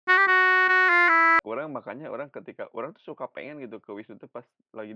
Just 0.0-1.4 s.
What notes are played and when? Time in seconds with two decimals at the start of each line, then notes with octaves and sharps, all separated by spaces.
0.08 F#4
0.17 G4
0.28 F#4
0.69 F#4
0.89 F4
1.09 E4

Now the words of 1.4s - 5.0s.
orang makanya orang ketika orang tuh suka pengen gitu ke Wisnu tuh pas lagi